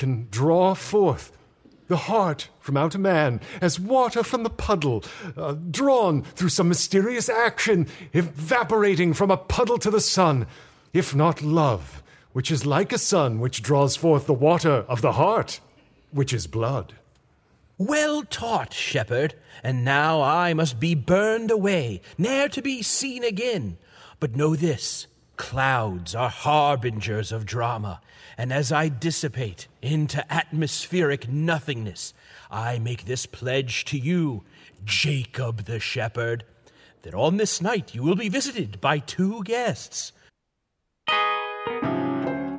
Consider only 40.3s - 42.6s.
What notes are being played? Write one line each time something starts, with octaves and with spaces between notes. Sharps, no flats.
G#4 B4 D#5 A#5 C#6
B3 A#4
G#2 C3 F3 F#3 C#4
D2 C5